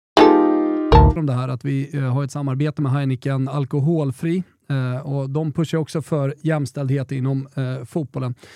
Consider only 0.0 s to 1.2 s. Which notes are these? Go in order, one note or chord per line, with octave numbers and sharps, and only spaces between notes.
G#3 B3 D#4 F4 G4 A4
A1 D2 A#4 A5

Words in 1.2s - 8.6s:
om det här, att vi eh, har ett samarbete med Heineken Alkoholfri och de pushar också för jämställdhet inom uh, fotbollen.